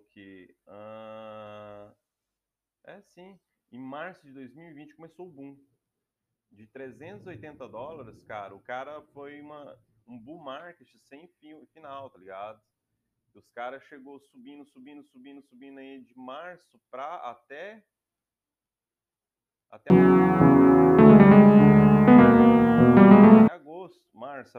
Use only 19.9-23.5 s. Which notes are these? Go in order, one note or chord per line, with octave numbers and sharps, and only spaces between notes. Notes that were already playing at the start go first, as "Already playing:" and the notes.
Already playing: E2 C#3 E3 F#3
E2 C#3 E3
D2 D3 A3
G#3
G3
G#3
D2 D3
B3
E2 B2 A#3
E2 B2
G3
G#3
A3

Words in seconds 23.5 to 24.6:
agosto, março,